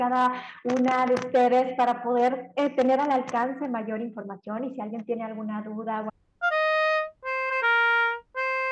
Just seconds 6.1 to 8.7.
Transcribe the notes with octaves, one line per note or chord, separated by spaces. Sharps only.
F5
D#5
C5
C5
A#4
C5